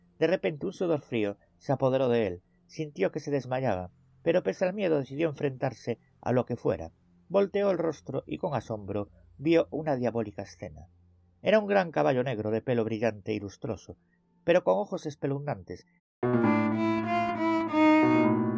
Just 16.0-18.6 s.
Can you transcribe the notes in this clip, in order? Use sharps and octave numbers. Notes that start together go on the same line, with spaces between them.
B2
A#2
A2 D4
E4
F4
E4
D#4
B2
A#2
A2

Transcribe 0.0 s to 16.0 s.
de repente un sudor frío se apoderó de él, sintió que se desmayaba, pero pese al miedo decidió enfrentarse a lo que fuera. Volteó el rostro y con asombro vio una diabólica escena. Era un gran caballo negro de pelo brillante y lustroso, pero con ojos espeluznantes